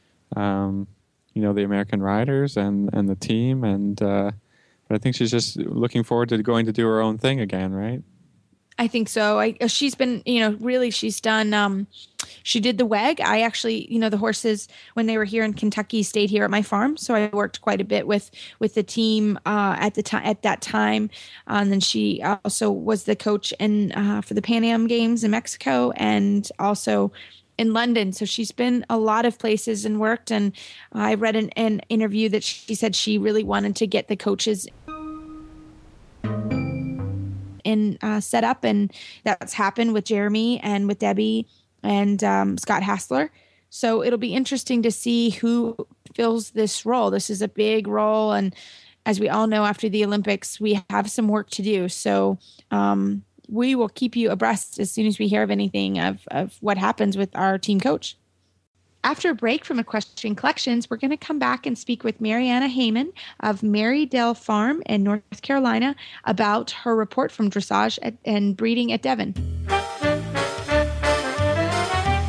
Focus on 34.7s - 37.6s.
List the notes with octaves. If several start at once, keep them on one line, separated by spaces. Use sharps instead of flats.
D#4 D#6
A2 G#3 A3 D#5
F#2 C#3 E3 C4 D7
G2